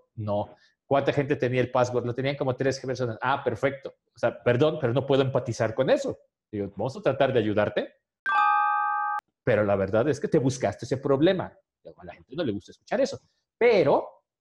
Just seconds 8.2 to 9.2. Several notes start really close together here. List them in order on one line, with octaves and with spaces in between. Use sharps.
G6 D6 A5 G#5 D#6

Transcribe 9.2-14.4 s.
pero la verdad es que te buscaste ese problema. A la gente no le gusta escuchar eso. Pero,